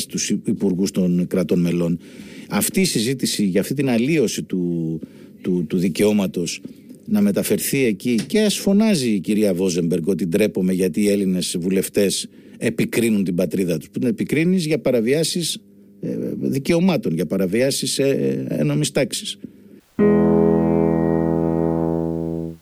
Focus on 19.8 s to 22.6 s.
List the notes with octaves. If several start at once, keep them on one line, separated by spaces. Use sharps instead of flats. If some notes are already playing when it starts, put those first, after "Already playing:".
E2 G#3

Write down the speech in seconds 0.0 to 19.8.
στους υπουργούς των κρατών μελών αυτή η συζήτηση για αυτή την αλλίωση του, του, του δικαιώματος να μεταφερθεί εκεί και ας φωνάζει η κυρία Βόζεμπεργκ ότι ντρέπομαι γιατί οι Έλληνες βουλευτές επικρίνουν την πατρίδα τους. Που την επικρίνεις για παραβιάσεις ε, δικαιωμάτων, για παραβιάσεις ε, ένομης τάξης.